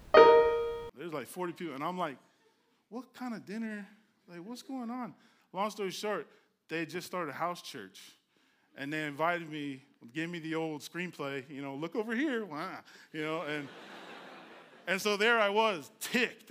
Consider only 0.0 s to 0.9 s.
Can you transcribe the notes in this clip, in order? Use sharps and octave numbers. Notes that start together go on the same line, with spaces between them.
A#4 D#5